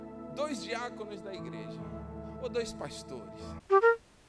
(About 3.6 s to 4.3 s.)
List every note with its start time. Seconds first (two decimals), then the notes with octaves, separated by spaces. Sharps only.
3.70 G4
3.82 A#4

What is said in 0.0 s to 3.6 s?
dois diáconos da igreja, ou dois pastores,